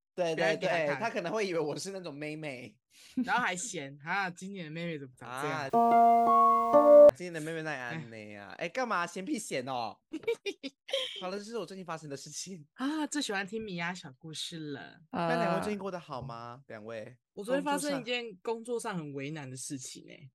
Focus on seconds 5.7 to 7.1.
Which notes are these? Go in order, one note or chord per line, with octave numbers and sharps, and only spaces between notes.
A#3
F5
C#6
D4